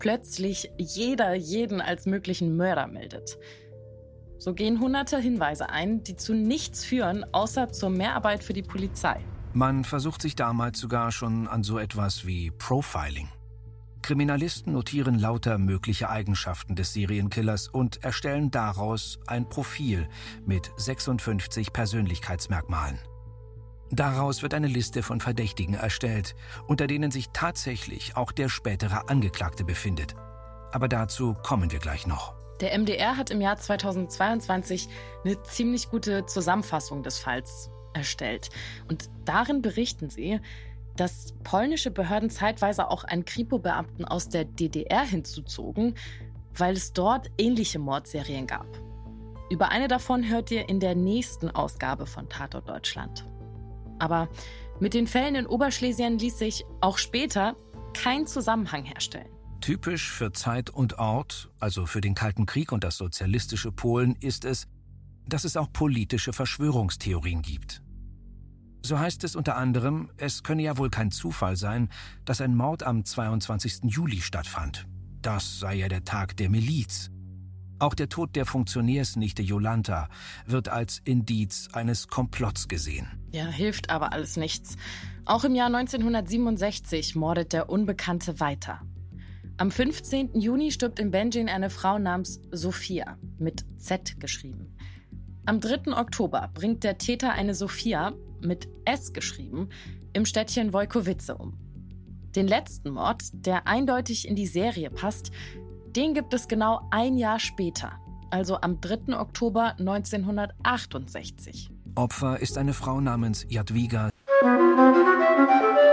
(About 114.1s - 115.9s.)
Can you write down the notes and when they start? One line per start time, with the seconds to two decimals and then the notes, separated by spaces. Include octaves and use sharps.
114.28 C#5
114.43 B3
114.58 F4
114.76 C4
114.93 F4
115.04 F#4
115.19 E5
115.36 C#4
115.47 G5
115.61 A4
115.74 D5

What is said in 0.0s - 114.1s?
plötzlich jeder jeden als möglichen Mörder meldet. So gehen hunderte Hinweise ein, die zu nichts führen, außer zur Mehrarbeit für die Polizei. Man versucht sich damals sogar schon an so etwas wie Profiling. Kriminalisten notieren lauter mögliche Eigenschaften des Serienkillers und erstellen daraus ein Profil mit 56 Persönlichkeitsmerkmalen. Daraus wird eine Liste von Verdächtigen erstellt, unter denen sich tatsächlich auch der spätere Angeklagte befindet. Aber dazu kommen wir gleich noch. Der MDR hat im Jahr 2022 eine ziemlich gute Zusammenfassung des Falls erstellt. Und darin berichten sie, dass polnische Behörden zeitweise auch einen Kripo-Beamten aus der DDR hinzuzogen, weil es dort ähnliche Mordserien gab. Über eine davon hört ihr in der nächsten Ausgabe von Tatort Deutschland. Aber mit den Fällen in Oberschlesien ließ sich auch später kein Zusammenhang herstellen. Typisch für Zeit und Ort, also für den Kalten Krieg und das sozialistische Polen, ist es, dass es auch politische Verschwörungstheorien gibt. So heißt es unter anderem, es könne ja wohl kein Zufall sein, dass ein Mord am 22. Juli stattfand. Das sei ja der Tag der Miliz. Auch der Tod der Funktionärsnichte Jolanta wird als Indiz eines Komplotts gesehen. Ja, hilft aber alles nichts. Auch im Jahr 1967 mordet der Unbekannte weiter. Am 15. Juni stirbt in Benjin eine Frau namens Sophia, mit Z geschrieben. Am 3. Oktober bringt der Täter eine Sophia, mit S geschrieben, im Städtchen Wojkowice um. Den letzten Mord, der eindeutig in die Serie passt, den gibt es genau ein Jahr später, also am 3. Oktober 1968. Opfer ist eine Frau namens Jadwiga